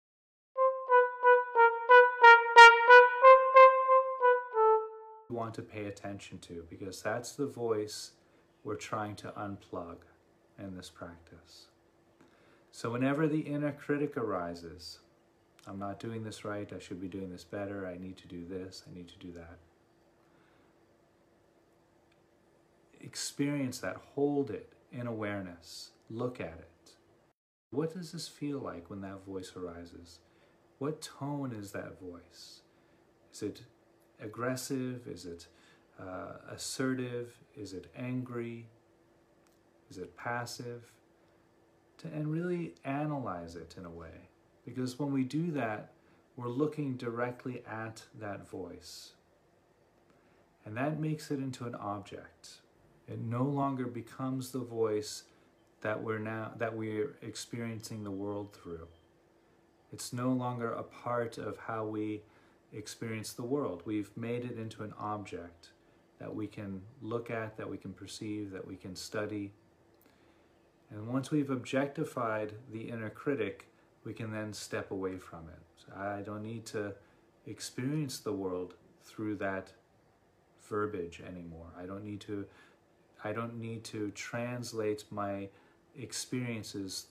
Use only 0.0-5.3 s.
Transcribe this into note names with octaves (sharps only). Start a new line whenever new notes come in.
C5
B4
B4
A#4
B4
A#4
A#4
B4
C5
C5
C5
B4
A4